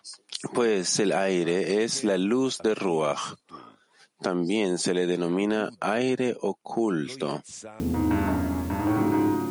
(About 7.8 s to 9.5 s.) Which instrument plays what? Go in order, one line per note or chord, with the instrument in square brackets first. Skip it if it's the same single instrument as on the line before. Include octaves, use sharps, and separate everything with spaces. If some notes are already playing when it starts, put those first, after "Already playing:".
Already playing: [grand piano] E1 E2 C3 F3 A3
[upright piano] G#2
G2
F#2
G2
G#2
A2
[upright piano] G#2 [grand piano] C#3 F#3 A3 D4 F4
[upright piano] G#2